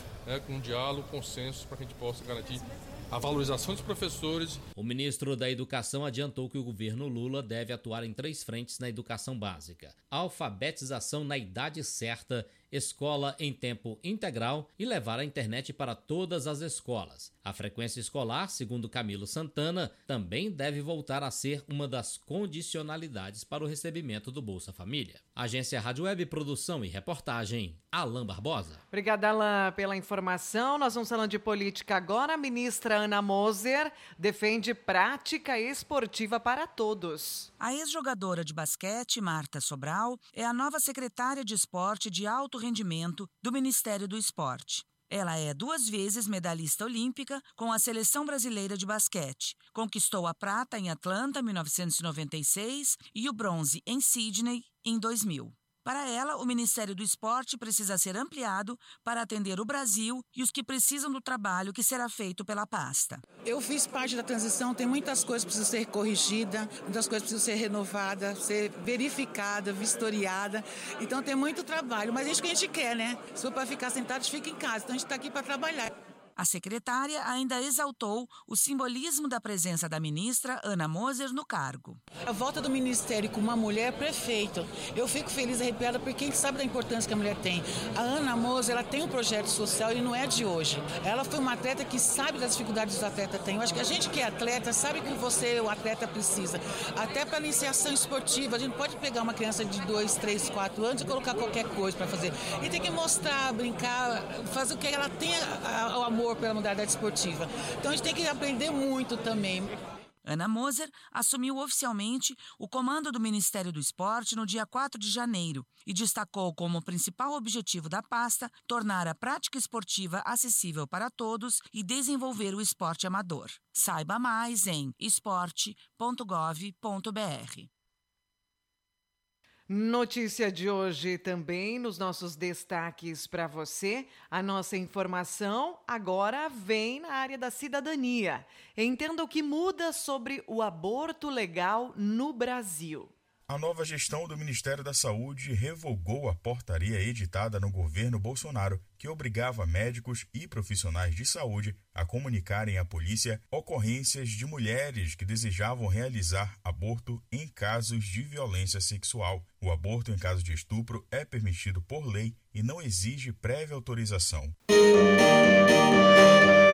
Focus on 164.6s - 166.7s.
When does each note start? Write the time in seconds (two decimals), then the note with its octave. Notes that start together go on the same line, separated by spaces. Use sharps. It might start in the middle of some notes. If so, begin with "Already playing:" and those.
164.69 G#3 D#4 A#4
164.94 G2 D5
165.18 D#3 A#3 D#4 G4
165.44 G2
165.68 D#3 A#3 D#4 G4
165.92 G2 D5
166.16 D#3 G3 C4 D#4
166.41 G2 D5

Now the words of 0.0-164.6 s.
né, com diálogo, consenso, para que a gente possa garantir a valorização dos professores. O ministro da Educação adiantou que o governo Lula deve atuar em três frentes na educação básica: alfabetização na idade certa, escola em tempo integral e levar a internet para todas as escolas. A frequência escolar, segundo Camilo Santana, também deve voltar a ser uma das condicionalidades para o recebimento do Bolsa Família. Agência Rádio Web Produção e Reportagem, Alain Barbosa. Obrigada, Alain, pela informação. Nós vamos falando de política agora. A ministra Ana Moser defende prática esportiva para todos. A ex-jogadora de basquete, Marta Sobral, é a nova secretária de esporte de alto rendimento do Ministério do Esporte. Ela é duas vezes medalhista olímpica com a seleção brasileira de basquete. Conquistou a prata em Atlanta, 1996, e o bronze em Sydney, em 2000. Para ela, o Ministério do Esporte precisa ser ampliado para atender o Brasil e os que precisam do trabalho que será feito pela pasta. Eu fiz parte da transição, tem muitas coisas que precisam ser corrigidas, muitas coisas precisam ser renovadas, ser verificadas, vistoriadas. Então tem muito trabalho, mas é isso que a gente quer, né? Se for para ficar sentado, fica em casa. Então a gente está aqui para trabalhar. A secretária ainda exaltou o simbolismo da presença da ministra Ana Moser no cargo. A volta do ministério com uma mulher prefeito, eu fico feliz, arrepiada, porque gente sabe da importância que a mulher tem. A Ana Moser, ela tem um projeto social e não é de hoje. Ela foi uma atleta que sabe das dificuldades que os atletas têm. Eu acho que a gente que é atleta sabe que você, o atleta, precisa. Até para iniciação esportiva, a gente pode pegar uma criança de 2, 3, 4 anos e colocar qualquer coisa para fazer. E tem que mostrar, brincar, fazer o que ela tenha o amor amor pela modalidade esportiva. Então a gente tem que aprender muito também. Ana Moser assumiu oficialmente o comando do Ministério do Esporte no dia 4 de janeiro e destacou como principal objetivo da pasta tornar a prática esportiva acessível para todos e desenvolver o esporte amador. Saiba mais em esporte.gov.br. Notícia de hoje também nos nossos destaques para você. A nossa informação agora vem na área da cidadania. Entenda o que muda sobre o aborto legal no Brasil. A nova gestão do Ministério da Saúde revogou a portaria editada no governo Bolsonaro que obrigava médicos e profissionais de saúde a comunicarem à polícia ocorrências de mulheres que desejavam realizar aborto em casos de violência sexual. O aborto em caso de estupro é permitido por lei e não exige prévia autorização.